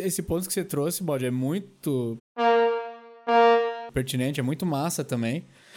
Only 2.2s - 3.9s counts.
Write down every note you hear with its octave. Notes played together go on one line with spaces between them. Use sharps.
A#3
A#3